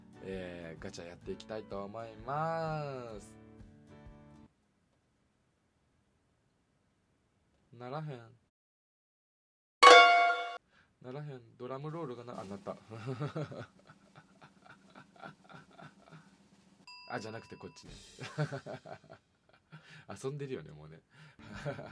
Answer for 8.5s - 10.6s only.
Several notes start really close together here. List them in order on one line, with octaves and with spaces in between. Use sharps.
C#6 F#5 F5